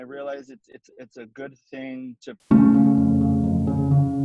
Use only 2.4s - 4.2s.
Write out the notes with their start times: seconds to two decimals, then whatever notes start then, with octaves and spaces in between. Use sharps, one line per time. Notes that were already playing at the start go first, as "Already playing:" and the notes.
2.51 C#3 A3 C#4
2.74 C#3
2.98 F2
3.21 C#3
3.44 F2
3.67 C#3
3.91 C#3